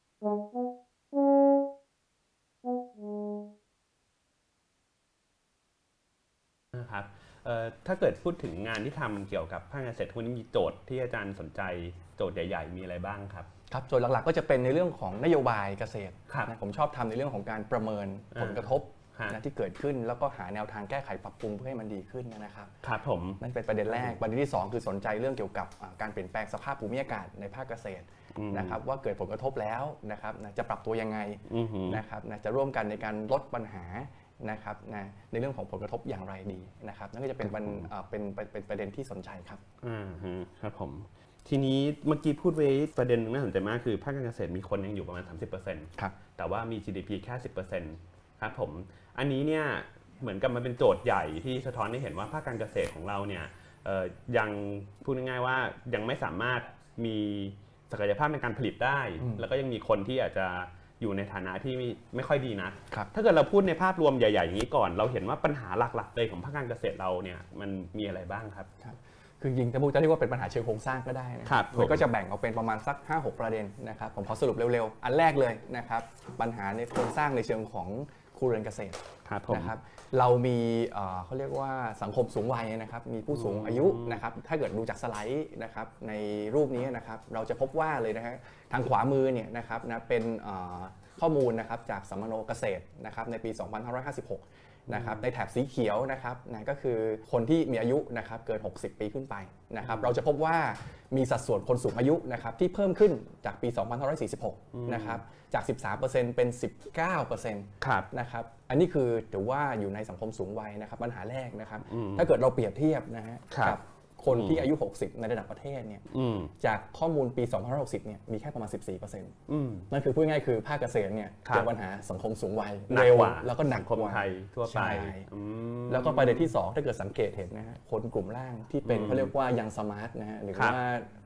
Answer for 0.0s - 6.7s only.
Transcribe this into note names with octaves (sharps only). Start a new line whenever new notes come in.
G#3
B3
C#4
B3
G#3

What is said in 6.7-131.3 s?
ครับเอ่อถ้าเกิดพูดถึงงานที่ทำเกี่ยวกับภาคเกษตรคุณมีโจทย์ที่อาจารย์สนใจโจทย์ใหญ่ ๆ มีอะไรบ้างครับครับโจทย์หลักๆก็จะเป็นในเรื่องของนโยบายเกษตรครับนะผมชอบทำในเรื่องของการประเมินอ่าผลกระทบ ฮะนะที่เกิดขึ้นแล้วก็หาแนวทางแก้ไขปรับปรุงเพื่อให้มันดีขึ้นนะครับครับผมนั่นเป็นประเด็นแรกประเด็นที่ 2 คือสนใจเรื่องเกี่ยวกับอ่าการเปลี่ยนแปลงสภาพภูมิอากาศในภาคเกษตร อืมนะครับว่าเกิดผลกระทบแล้วนะครับนะจะปรับตัวยังไงอือหือนะครับนะจะร่วมกันในการลดปัญหานะครับนะในเรื่องของผลกระทบอย่างไรดีนะครับนั่นก็จะเป็นวันอ่าเป็นเป็นเป็นประเด็นที่สนใจครับอ่าฮะครับผมทีนี้เมื่อกี้พูดไว้ประเด็นหนึ่งน่าสนใจมากคือภาคการเกษตรมีคนยังอยู่ประมาณ 30%ครับแต่ว่ามี GDP แค่ 10%ครับผม อันนี้เนี่ยเหมือนกับมันเป็นโจทย์ใหญ่ที่สะท้อนให้เห็นว่าภาคการเกษตรของเราเนี่ยเอ่อยังพูดง่ายๆว่ายังไม่สามารถมีศักยภาพในการผลิตได้อืมแล้วก็ยังมีคนที่อาจจะอยู่ในฐานะที่ไม่ไม่ค่อยดีนักครับถ้าเกิดเราพูดในภาพรวมใหญ่ๆอย่างนี้ก่อน เราเห็นว่าปัญหาหลักๆเลยของภาคการเกษตรเราเนี่ยมันมีอะไรบ้างครับครับ คือจริงๆจะพูดจะเรียกว่าเป็นปัญหาเชิงโครงสร้างก็ได้นะครับผมมันก็จะแบ่งออกเป็นประมาณสัก 5-6 ประเด็นนะครับผมขอสรุปเร็วๆ อันแรกเลยนะครับ ปัญหาในโครงสร้างในเชิงของครัวเรือนเกษตรครับผมนะครับเรามีเอ่อเขาเรียกว่าสังคมสูงวัยนะครับมีผู้สูงอายุนะครับถ้าเกิดดูจากสไลด์นะครับในรูปนี้นะครับเราจะพบว่าเลยนะฮะทางขวามือเนี่ยนะครับนะเป็นเอ่อข้อมูลนะครับจากสัมมโนเกษตรนะครับในปี 2556 นะครับในแถบสีเขียวนะครับนะก็คือ คนที่มีอายุนะครับเกิน 60 ปีขึ้นไป นะครับเราจะพบว่ามีสัดส่วนคนสูงอายุนะครับที่เพิ่มขึ้นจากปี 2546 นะครับ จาก 13%เป็น 19%ครับนะครับอันนี้คือถือว่าอยู่ในสังคมสูงวัยนะครับปัญหาแรกนะครับ ถ้าเกิดเราเปรียบเทียบนะฮะครับกั คนที่อายุ 60 ในระดับประเทศเนี่ยอืมจากข้อมูลปี 2560 เนี่ยมีแค่ประมาณ 14%อืมนั่นคือพูดง่ายๆคือภาคเกษตรเนี่ยครับเจอปัญหาสังคมสูงวัยหนักเร็วกว่าแล้วก็หนักสังกคมว่าไทยทั่วไปใช่ อื มแล้วก็ประเด็นที่ 2 ถ้าเกิดสังเกตเห็นนะฮะคนกลุ่มล่างที่เป็นเขาเรียกว่ายังสมาร์ทนะฮะหรือครับว่า